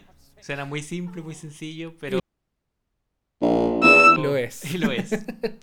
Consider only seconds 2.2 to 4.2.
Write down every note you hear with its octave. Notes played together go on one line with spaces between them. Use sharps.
A#1
E2 E6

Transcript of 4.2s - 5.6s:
Y lo es. Y lo es.